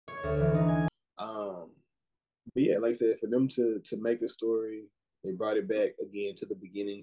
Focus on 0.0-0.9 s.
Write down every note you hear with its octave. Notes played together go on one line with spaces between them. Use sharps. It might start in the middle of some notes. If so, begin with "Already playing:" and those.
C#5
D2
E3
D#4
G#5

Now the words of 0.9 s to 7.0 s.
um, but yeah, like I said, for them to to make a story, they brought it back again to the beginning.